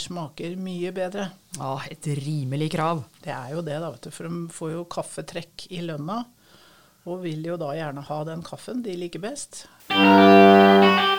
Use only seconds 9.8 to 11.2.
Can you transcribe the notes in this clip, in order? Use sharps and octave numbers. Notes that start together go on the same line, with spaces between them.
G2 G4
A#4
G4
F#4
G4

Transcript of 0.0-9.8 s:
smaker mye bedre. Ja, et rimelig krav. Det er jo det, da, vet du. For de får jo kaffetrekk i lønna. Og vil jo da gjerne ha den kaffen de liker best.